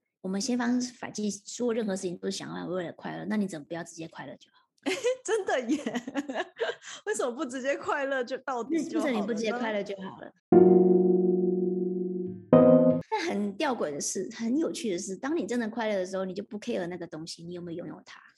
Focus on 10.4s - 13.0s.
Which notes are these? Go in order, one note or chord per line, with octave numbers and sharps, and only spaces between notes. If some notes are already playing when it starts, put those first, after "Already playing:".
F#3 A#3 D#4 F4 F#4
E3 B3 C4 C5 D#5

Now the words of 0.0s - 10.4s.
我们先方法纪说任何事情都是想要为了快乐，那你怎么不要直接快乐就好？真的耶？为什么不直接快乐就到底就是你不直接快乐就好了。